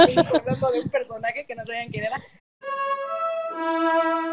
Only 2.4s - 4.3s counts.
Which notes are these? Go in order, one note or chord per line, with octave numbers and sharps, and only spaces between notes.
C#5
E5
E4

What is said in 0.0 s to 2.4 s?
hablando de un personaje que no sabían quién era,